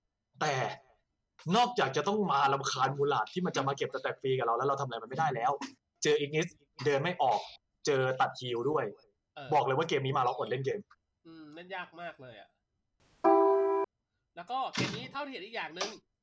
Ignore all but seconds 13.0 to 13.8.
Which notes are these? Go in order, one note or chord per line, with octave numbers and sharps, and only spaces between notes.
E4 G4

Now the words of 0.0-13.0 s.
แต่ นอกจากจะต้องมารำคาญมูราดที่มันจะมาเก็บ stack ฟรีกับเราแล้วเราทำอะไรมันไม่ได้แล้ว เจออีกนิสเดินไม่ออก เจอตัด heal ด้วย เออบอกเลยว่าเกมนี้มาล็อกอดเล่นเกมอืมเล่นยากมากเลยอะ